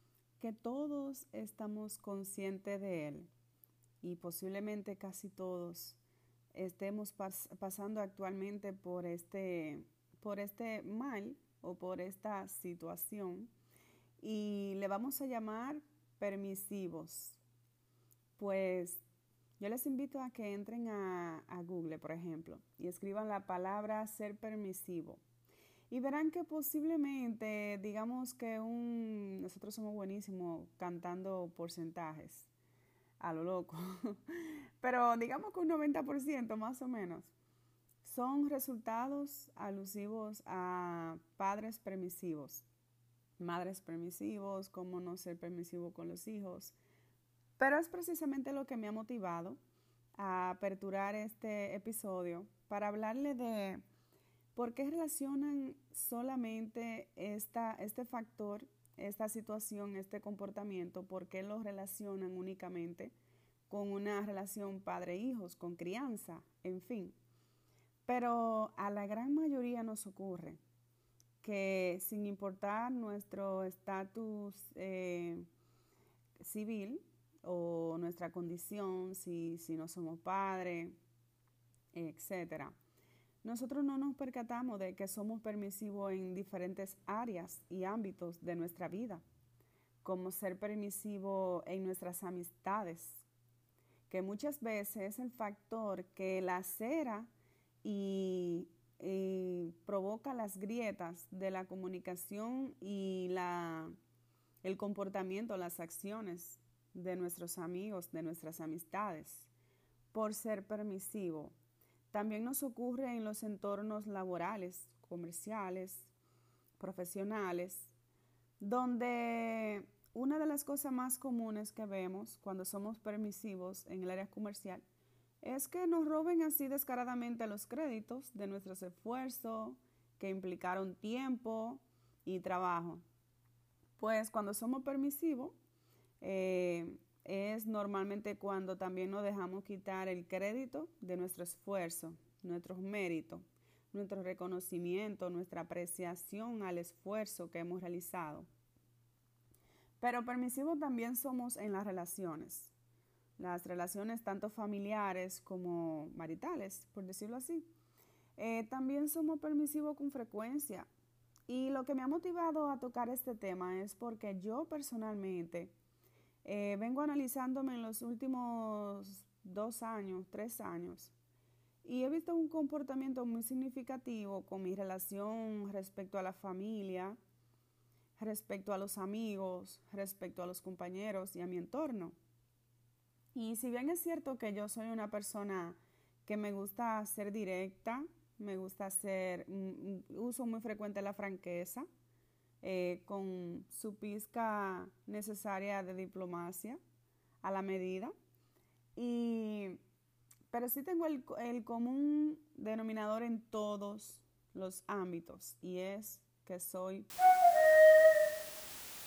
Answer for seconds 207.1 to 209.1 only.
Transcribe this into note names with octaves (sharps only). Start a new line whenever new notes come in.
F#5
F5
D#5